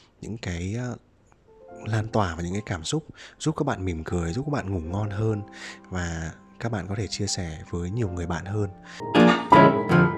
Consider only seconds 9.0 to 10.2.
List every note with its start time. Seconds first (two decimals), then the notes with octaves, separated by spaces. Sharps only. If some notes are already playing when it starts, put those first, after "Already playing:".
Already playing: A#5
9.15 F3 A#3 D4 F4 G#4
9.52 D3 F3 G#3 C#4 E4 B5
9.89 F2 D3 F3